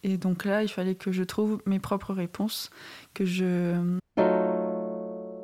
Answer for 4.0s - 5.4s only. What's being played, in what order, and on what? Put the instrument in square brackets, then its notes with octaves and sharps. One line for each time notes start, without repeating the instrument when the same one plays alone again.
[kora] F#3 A3 D#4 F4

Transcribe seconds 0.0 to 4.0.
Et donc là, il fallait que je trouve mes propres réponses, que je,